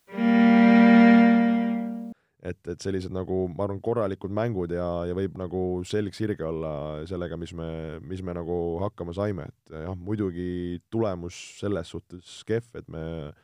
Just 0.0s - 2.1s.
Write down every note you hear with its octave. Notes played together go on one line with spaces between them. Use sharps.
G3 A#3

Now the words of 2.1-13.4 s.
et, et sellised nagu ma arvan, korralikud mängud ja, ja võib nagu selg sirge olla sellega, mis me, mis me nagu hakkama saime, et jah, muidugi tulemus selles suhtes kehv, et me